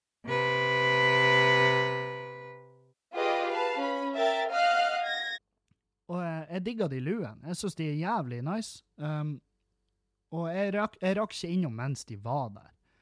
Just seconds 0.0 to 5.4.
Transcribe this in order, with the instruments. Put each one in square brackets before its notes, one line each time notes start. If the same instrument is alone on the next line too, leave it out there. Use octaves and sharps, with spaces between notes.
[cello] C3 B4
[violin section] F4 G4 G#4 B4 D5 D#5
B4 F5 A5
C#4 B5
A#4 E5 G5 A6
D#5 F5 F#5 F6 F#6
G#6 A#6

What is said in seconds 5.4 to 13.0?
og jeg digga de luene. Jeg syns de er jævlig nice. Um, og jeg rakk, jeg rakk, ikke innom mens de var der.